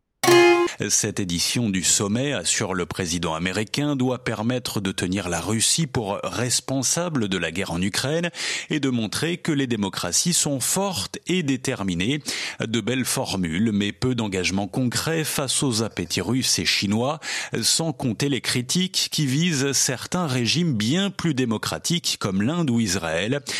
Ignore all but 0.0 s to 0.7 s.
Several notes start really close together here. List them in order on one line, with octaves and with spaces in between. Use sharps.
F#4 F4 G#4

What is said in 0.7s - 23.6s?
Cette édition du sommet, assure le président américain, doit permettre de tenir la Russie pour responsable de la guerre en Ukraine et de montrer que les démocraties sont fortes et déterminées. De belles formules, mais peu d'engagement concret face aux appétits russes et chinois, sans compter les critiques qui visent certains régimes bien plus démocratiques comme l'Inde ou Israël.